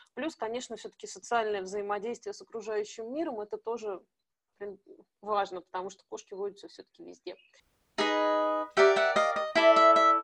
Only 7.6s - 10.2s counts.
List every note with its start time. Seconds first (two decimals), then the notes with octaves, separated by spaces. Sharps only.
7.98 D#4 G#4 B4 D#5
8.77 G4 A#4 D5 E5 F#5
8.96 E5 F#5
9.16 D#5 F5
9.36 D#5
9.55 E4 A4 D5 E5
9.76 E5
9.96 E5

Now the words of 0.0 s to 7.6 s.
Плюс, конечно, все-таки социальное взаимодействие с окружающим миром, это тоже важно, потому что кошки водятся все-таки везде.